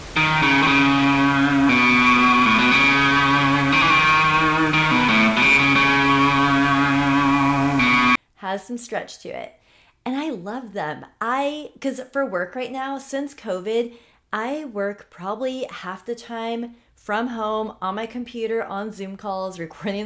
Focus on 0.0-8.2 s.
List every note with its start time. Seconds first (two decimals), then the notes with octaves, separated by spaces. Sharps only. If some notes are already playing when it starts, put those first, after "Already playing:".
0.17 D#3
0.43 C#3
0.63 D#3
0.68 C#3
1.69 B2
2.46 A2
2.59 B2
2.71 C#3
3.72 D#3
3.81 E3
3.90 D#3
4.73 D#3
4.91 B2
5.09 A2
5.37 B2
5.42 C#3
5.59 C#3
5.76 C#3
7.79 B2